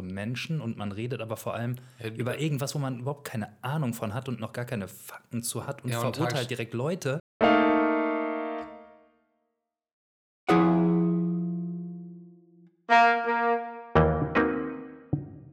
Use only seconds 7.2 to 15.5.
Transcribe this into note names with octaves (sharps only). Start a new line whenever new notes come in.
A3 A#3 D#4 F5
F3 E4 G#4 E5 F#5
A#3
A#3
D#2 E3 A#3 D5 G5
A#3 C4 D#4 F#4 B4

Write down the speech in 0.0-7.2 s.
Menschen und man redet aber vor allem Ja, über irgendwas, wo man überhaupt keine Ahnung von hat und noch gar keine Fakten zu hat und Ja, und verurteilt Tag- direkt Leute.